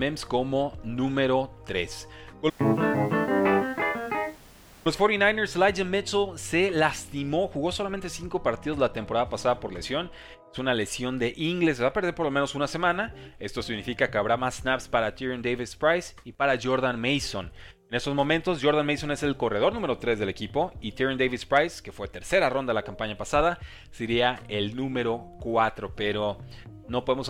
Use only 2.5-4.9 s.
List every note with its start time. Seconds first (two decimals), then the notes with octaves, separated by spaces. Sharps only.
2.61 A2 C#3 A3
2.78 E3 A3 D4
2.94 G#2 C#3 G#3
3.11 E3 A3 D4
3.27 G2 G3 C4
3.45 E4 G#4 B4 D5
3.61 C4
3.78 E4 G#4 B4 D5
3.95 A#3
4.11 D#4 G#4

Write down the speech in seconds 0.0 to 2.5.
Mims como número 3. Con